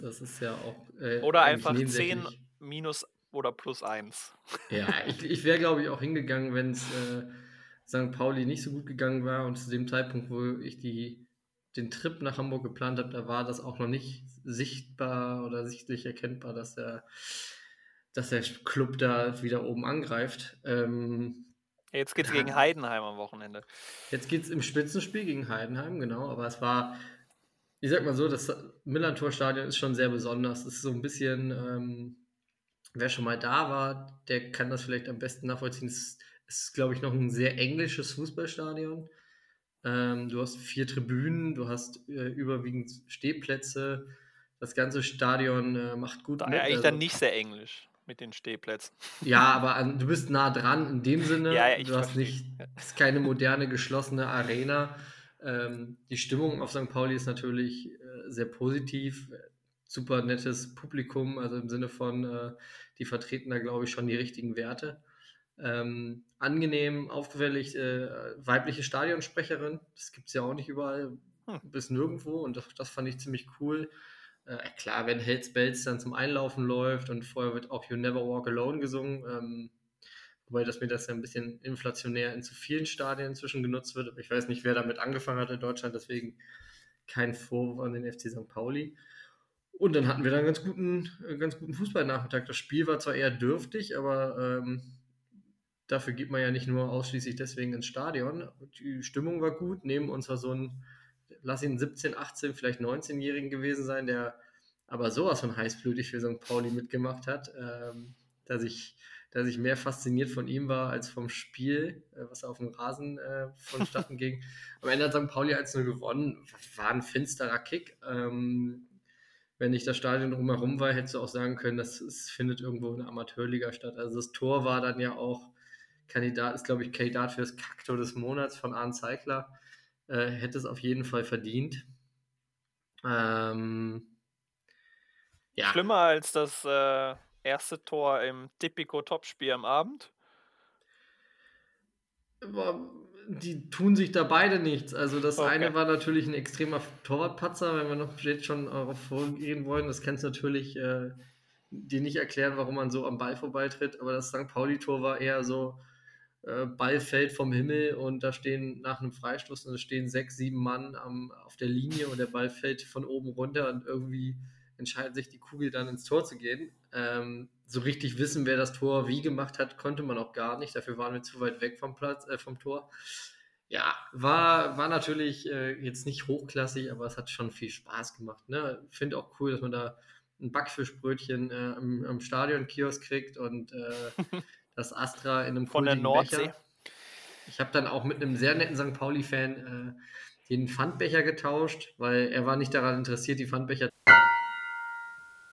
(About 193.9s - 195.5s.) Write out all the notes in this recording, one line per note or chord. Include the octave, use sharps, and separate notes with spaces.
A#5 F6 F#6 B6 C7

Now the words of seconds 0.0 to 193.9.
Das ist ja auch. Äh, oder einfach zehn minus oder plus eins. Ja, ich, ich wäre, glaube ich, auch hingegangen, wenn es. Äh, St. Pauli nicht so gut gegangen war und zu dem Zeitpunkt, wo ich die, den Trip nach Hamburg geplant habe, da war das auch noch nicht sichtbar oder sichtlich erkennbar, dass der, dass der Club da wieder oben angreift. Ähm, Jetzt geht es ja, gegen Heidenheim am Wochenende. Jetzt geht es im Spitzenspiel gegen Heidenheim, genau, aber es war, ich sag mal so, das Millantor-Stadion ist schon sehr besonders. Es ist so ein bisschen, ähm, wer schon mal da war, der kann das vielleicht am besten nachvollziehen. Es ist, glaube ich, noch ein sehr englisches Fußballstadion. Ähm, du hast vier Tribünen, du hast äh, überwiegend Stehplätze. Das ganze Stadion äh, macht gut. Da mit. eigentlich also, dann nicht sehr englisch mit den Stehplätzen. Ja, aber an, du bist nah dran in dem Sinne. ja, ja, ich du hast nicht, es ist keine moderne, geschlossene Arena. Ähm, die Stimmung auf St. Pauli ist natürlich äh, sehr positiv. Super nettes Publikum, also im Sinne von, äh, die vertreten da, glaube ich, schon die richtigen Werte ähm, angenehm, auffällig äh, weibliche Stadionsprecherin. Das gibt es ja auch nicht überall hm. bis nirgendwo und das, das, fand ich ziemlich cool. Äh, klar, wenn Hells Bells dann zum Einlaufen läuft und vorher wird auch You Never Walk Alone gesungen, ähm, wobei das mir das ja ein bisschen inflationär in zu vielen Stadien inzwischen genutzt wird. Aber ich weiß nicht, wer damit angefangen hat in Deutschland, deswegen kein Vorwurf an den FC St. Pauli. Und dann hatten wir dann einen ganz guten, äh, ganz guten Fußballnachmittag. Das Spiel war zwar eher dürftig, aber ähm, Dafür geht man ja nicht nur ausschließlich deswegen ins Stadion. Die Stimmung war gut. Neben uns war so ein, lass ihn 17, 18, vielleicht 19-Jährigen gewesen sein, der aber sowas von heißblütig für St. Pauli mitgemacht hat, ähm, dass, ich, dass ich mehr fasziniert von ihm war als vom Spiel, äh, was auf dem Rasen äh, vonstatten ging. Am Ende hat St. Pauli 1-0 gewonnen. War ein finsterer Kick. Ähm, wenn nicht das Stadion drumherum war, hättest du auch sagen können, das es findet irgendwo in der Amateurliga statt. Also das Tor war dann ja auch Kandidat ist, glaube ich, Kandidat für das Kaktor des Monats von Arne Zeigler. Äh, hätte es auf jeden Fall verdient. Ähm, ja. Schlimmer als das äh, erste Tor im Tipico-Topspiel am Abend? Die tun sich da beide nichts. Also das okay. eine war natürlich ein extremer Torwartpatzer, wenn wir noch jetzt schon darauf vorgehen wollen. Das kannst du natürlich äh, dir nicht erklären, warum man so am Ball vorbeitritt. Aber das St. Pauli-Tor war eher so, äh, Ball fällt vom Himmel und da stehen nach einem Freistoß und stehen sechs, sieben Mann am, auf der Linie und der Ball fällt von oben runter und irgendwie entscheidet sich die Kugel dann ins Tor zu gehen. Ähm, so richtig wissen, wer das Tor wie gemacht hat, konnte man auch gar nicht. Dafür waren wir zu weit weg vom Platz, äh, vom Tor. Ja, war, war natürlich äh, jetzt nicht hochklassig, aber es hat schon viel Spaß gemacht. Ne? Finde auch cool, dass man da ein Backfischbrötchen äh, am, am Stadion-Kiosk kriegt und äh, das Astra in einem Von der Nordsee. Becher. Ich habe dann auch mit einem sehr netten St. Pauli-Fan äh, den Pfandbecher getauscht, weil er war nicht daran interessiert, die Pfandbecher